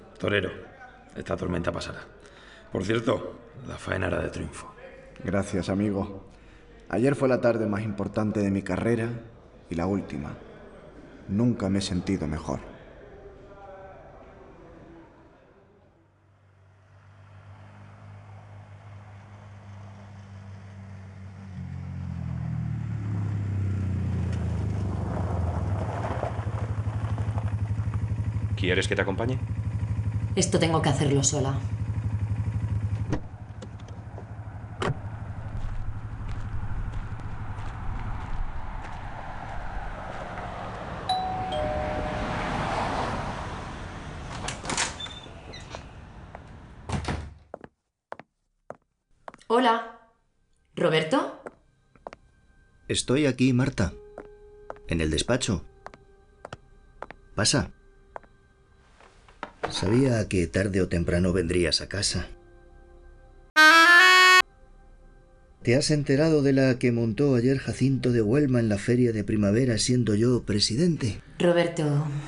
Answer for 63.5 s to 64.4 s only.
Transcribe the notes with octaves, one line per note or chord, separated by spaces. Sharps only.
D#4
E4
F4
F#4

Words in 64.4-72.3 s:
¿Te has enterado de la que montó ayer Jacinto de Huelma en la feria de primavera siendo yo presidente? Roberto,